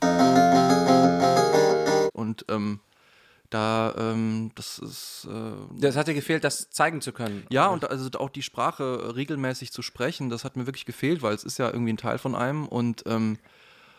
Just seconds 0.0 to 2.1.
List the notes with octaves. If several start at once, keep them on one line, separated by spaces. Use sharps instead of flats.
F2 D#4
C3 F3 C4
F2 F4
C3 F3 C4
F2 G#4
C3 F3 C4
F2
C3 F3 C4
D#2 G#4
D#3 G3 D4
D#2
D#3 G3 D4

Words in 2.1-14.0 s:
Und ähm, da, ähm, das ist, äh, Das hat dir gefehlt, das zeigen zu können. ja, und also auch die Sprache regelmäßig zu sprechen, das hat mir wirklich gefehlt, weil es ist ja irgendwie ein Teil von einem und ähm,